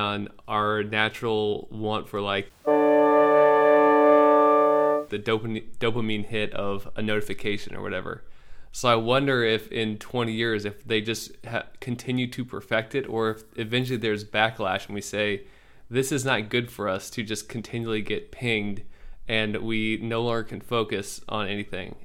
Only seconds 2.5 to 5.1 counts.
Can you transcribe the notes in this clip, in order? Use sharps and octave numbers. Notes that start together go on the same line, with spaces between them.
D3 D4 C#5 D5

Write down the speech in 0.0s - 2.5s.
on our natural want for like